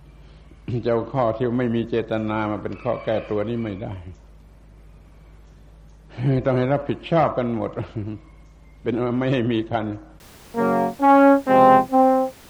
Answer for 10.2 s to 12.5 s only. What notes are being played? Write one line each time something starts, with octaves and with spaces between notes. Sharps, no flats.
F#2 C#3 F#3 A#3
C#4
C#2 C3 F3 G#3 C4
C4